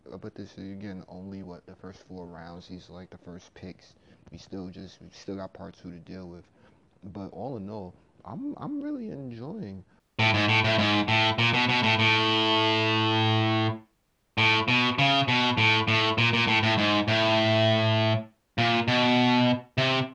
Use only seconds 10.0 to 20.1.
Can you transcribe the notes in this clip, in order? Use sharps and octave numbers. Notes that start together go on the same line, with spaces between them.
A2
G#2
A2
A2
G#2
A2
A#2
B2
B2
A2
A2
A2
B2
C#3
B2
A2
A2
A#2
A#2
A2
A2
G#2
A2
A#2
B2
C3